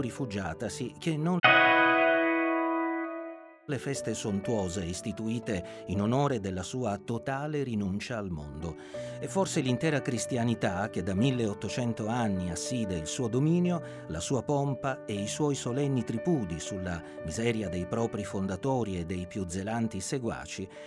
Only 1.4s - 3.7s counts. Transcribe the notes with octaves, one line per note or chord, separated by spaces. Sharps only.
E4 B4 C#5 D#5 F#5